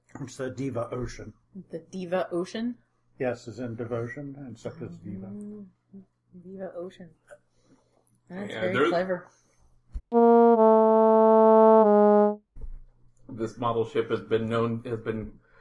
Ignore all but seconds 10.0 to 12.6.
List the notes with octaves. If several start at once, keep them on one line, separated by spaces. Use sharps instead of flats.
A#3
A3
G#3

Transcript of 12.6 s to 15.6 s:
This model ship has been known has been